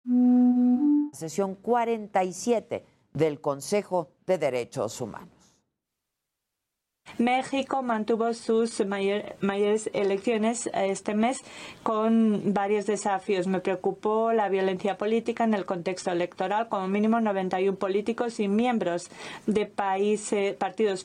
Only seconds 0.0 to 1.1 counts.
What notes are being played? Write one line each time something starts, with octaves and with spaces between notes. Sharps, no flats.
B3
B3
D4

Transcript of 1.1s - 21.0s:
sesión 47 del Consejo de Derechos Humanos. México mantuvo sus mayor, mayores elecciones este mes con varios desafíos. Me preocupó la violencia política en el contexto electoral. Como mínimo 91 políticos y miembros de países, partidos